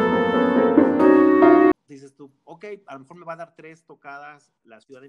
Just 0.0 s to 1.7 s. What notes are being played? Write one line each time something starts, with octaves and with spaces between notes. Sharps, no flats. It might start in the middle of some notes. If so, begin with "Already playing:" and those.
Already playing: F3 F#3 A3 B3 A4
A#3 C4
B3 C#4
A#3 C4
C4 D4
C#4 D#4 F#4
D#4 F4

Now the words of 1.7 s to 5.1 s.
dices tú, ok, a lo mejor me va a dar tres tocadas la Ciudad de